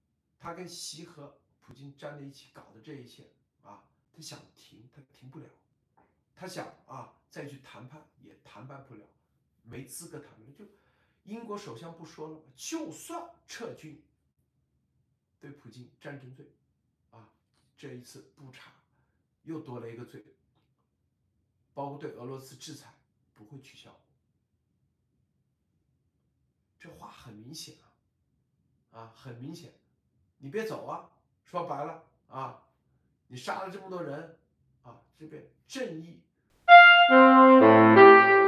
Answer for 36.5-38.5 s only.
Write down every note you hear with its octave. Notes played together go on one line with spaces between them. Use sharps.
F5
C4
A2
G4